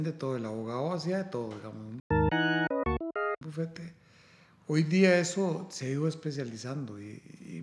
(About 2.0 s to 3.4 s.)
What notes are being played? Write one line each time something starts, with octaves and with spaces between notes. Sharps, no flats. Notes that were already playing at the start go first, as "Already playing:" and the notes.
D#2 G#2 D#3 A#4 A5
E3 D#4 F#5 G#5 A#5 F#6
C#4 B4 D#5
D2 A#3 F#4 A5 C#6
E4
G#4 D#5 F5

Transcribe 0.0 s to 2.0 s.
de todo, el abogado hacía de todo, digamos, un